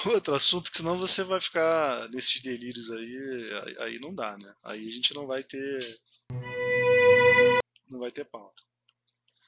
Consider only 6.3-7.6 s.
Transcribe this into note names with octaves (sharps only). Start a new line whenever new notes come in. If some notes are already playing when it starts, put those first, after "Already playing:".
Already playing: B2
B4
B2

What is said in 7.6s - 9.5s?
não vai ter pauta.